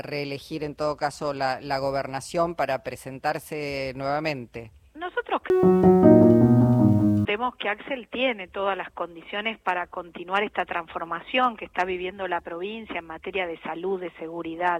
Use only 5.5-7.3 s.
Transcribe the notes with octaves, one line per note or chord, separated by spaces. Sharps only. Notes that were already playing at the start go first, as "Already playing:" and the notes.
Already playing: F#4
F#3
F#3
A#2 D#4
A#2
B2
B2
G#2
G#2